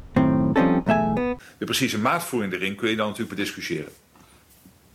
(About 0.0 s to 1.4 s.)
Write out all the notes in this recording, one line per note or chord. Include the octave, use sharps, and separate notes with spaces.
F#2 A2 D#3 C4
F3 G3 C4 C#4 D#4 A4
B1 E2 A3 E5 G#5
B3